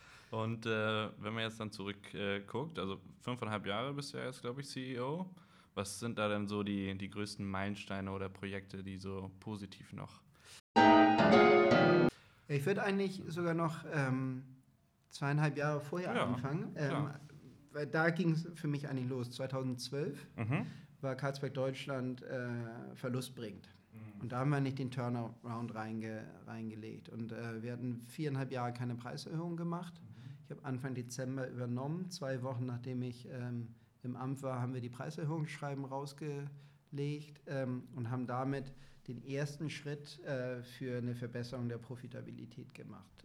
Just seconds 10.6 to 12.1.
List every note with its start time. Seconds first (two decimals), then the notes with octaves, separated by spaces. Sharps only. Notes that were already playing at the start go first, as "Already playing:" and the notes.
10.76 A2 D#4 G#4 B4 G5 A#5
11.18 F#2 E3 G#3 F4 D5
11.31 F4 G#4 C#5 F5 F#5
11.71 D#3 F3 G3 B3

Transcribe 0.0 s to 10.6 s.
Und äh, wenn man jetzt dann zurückguckt, äh, also fünfeinhalb Jahre bist du ja jetzt, glaube ich, CEO. Was sind da denn so die, die größten Meilensteine oder Projekte, die so positiv noch?